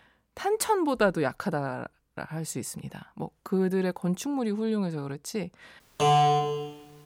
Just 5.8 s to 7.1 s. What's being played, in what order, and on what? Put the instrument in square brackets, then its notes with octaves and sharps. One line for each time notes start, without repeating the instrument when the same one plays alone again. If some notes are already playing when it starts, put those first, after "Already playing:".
[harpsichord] D3